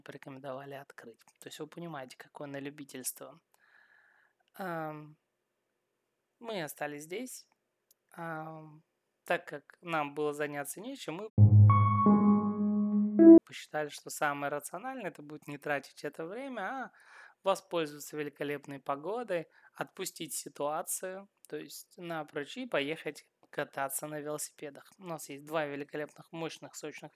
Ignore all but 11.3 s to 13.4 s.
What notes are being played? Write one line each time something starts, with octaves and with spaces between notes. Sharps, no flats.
G#2
C#6
G#3
E4